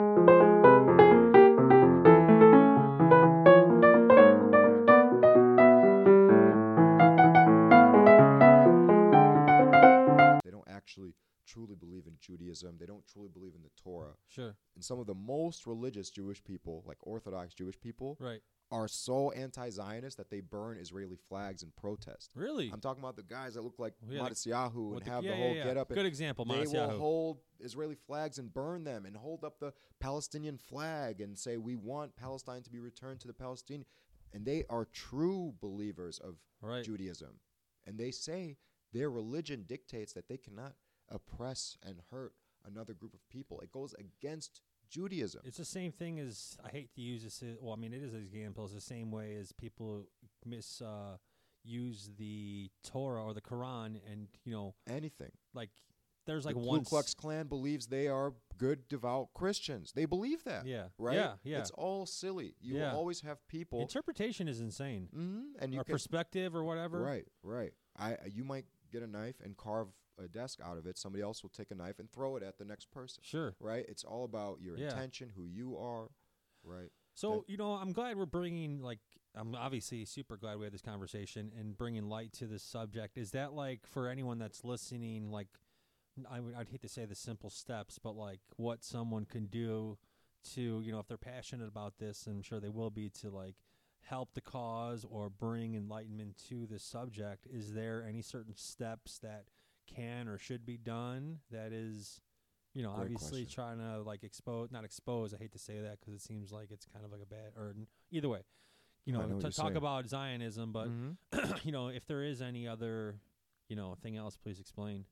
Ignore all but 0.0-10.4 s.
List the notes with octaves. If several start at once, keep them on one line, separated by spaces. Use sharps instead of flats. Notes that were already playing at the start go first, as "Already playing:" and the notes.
Already playing: G#3
F3
C5
G#3
C3 B4
F2
G#4
A#3
A#3 G4
C3
G4
F2
E3 A4
A3
A4
C#4
C#3
E3
B4
E3
F3 C#5
A#3
D5
A#3
C5
G#2 C#5
A#3
D5
A#3
B3 D5
B2
D#5
B2
B3 E5
G3
G3
A2
A2
E3
E3 F5
F#5
E3
F#5
A2
B3 F5
G#3
E5
C#3
B3 E5
F3
G#3
D3 G5
D3
F#5
C4
F5
C4 F#5
D3
F5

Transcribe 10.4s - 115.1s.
They don't actually truly believe in Judaism. They don't truly believe in the Torah. Sure. And some of the most religious Jewish people, like Orthodox Jewish people, Right. Are so anti-Zionist that they burn Israeli flags in protest. Really? I'm talking about the guys that look like Yeah, like- Matisyahu and the- have yeah, the whole yeah. get up. Good example, They will hold Israeli flags and burn them and hold up the Palestinian flag and say we want Palestine to be returned to the Palestinian. And they are true believers of Right. Judaism, and they say their religion dictates that they cannot oppress and hurt another group of people. It goes against Judaism. It's the same thing as I hate to use this. Well, I mean, it is an example. It's the same way as people mis uh, use the Torah or the Quran, and you know, Anything. like there's like the one Ku Klux Klan believes they are good, devout Christians. They believe that. Yeah. Right? Yeah, yeah. It's all silly. You Yeah. will always have people. interpretation is insane, Mhm, and you or can, perspective or whatever. Right, right. I You might get a knife and carve a desk out of it. Somebody else will take a knife and throw it at the next person. Sure. Right? It's all about your Yeah. intention, who you are. Right. So That- you know, I'm glad we're bringing like I'm obviously super glad we had this conversation and bringing light to this subject. Is that like for anyone that's listening, like I would I'd hate to say the simple steps, but like what someone can do to you know if they're passionate about this, I'm sure they will be to like help the cause or bring enlightenment to the subject. Is there any certain steps that can or should be done that is you know, Great obviously question. trying to like expose, not expose. I hate to say that because it seems like it's kind of like a bad, or either way, you know, know what to talk saying. about Zionism. But Mhm. you know, if there is any other, you know, thing else, please explain.